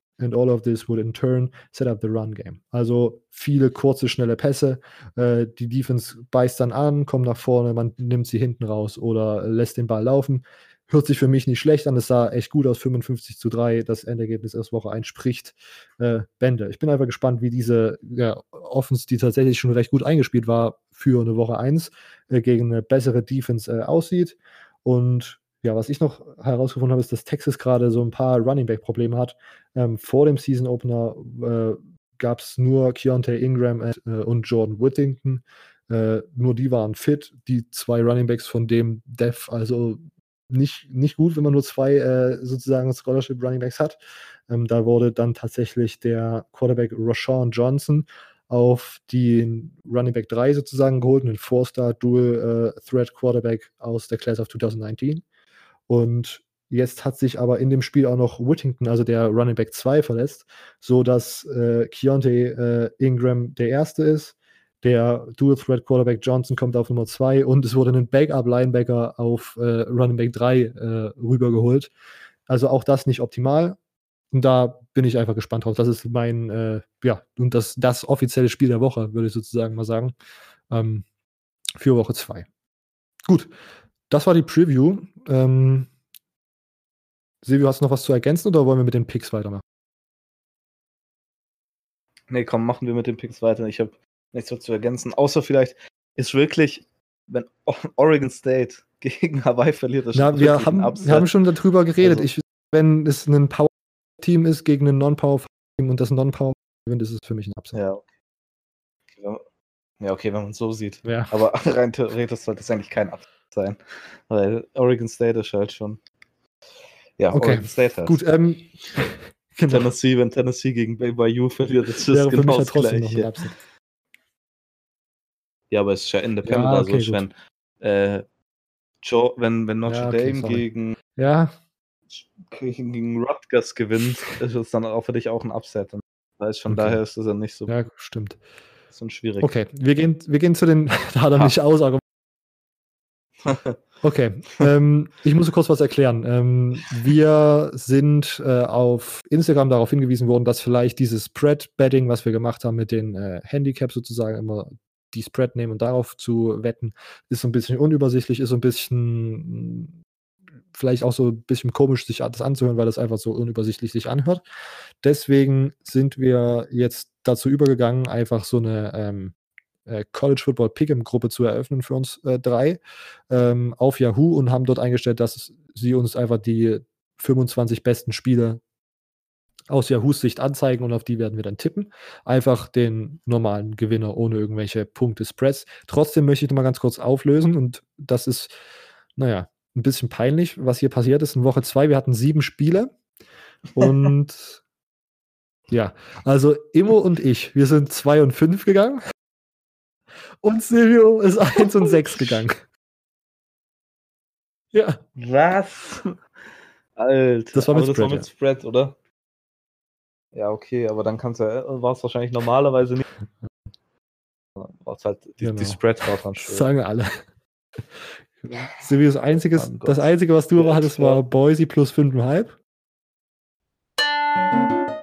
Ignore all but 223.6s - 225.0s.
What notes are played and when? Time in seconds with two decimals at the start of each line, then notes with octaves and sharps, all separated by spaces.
223.98 D4
224.35 F#3
224.52 C#3 A#3 C4
224.70 C#4 D#4 F4
224.88 D#5